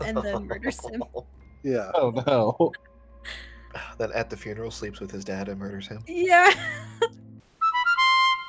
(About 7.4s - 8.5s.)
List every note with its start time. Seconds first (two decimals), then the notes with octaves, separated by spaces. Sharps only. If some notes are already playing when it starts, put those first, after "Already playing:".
7.61 E6
7.73 B5
7.85 F6
7.97 C6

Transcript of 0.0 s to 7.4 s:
and then murders him. Yeah. Oh no! then at the funeral sleeps with his dad and murders him. Yeah.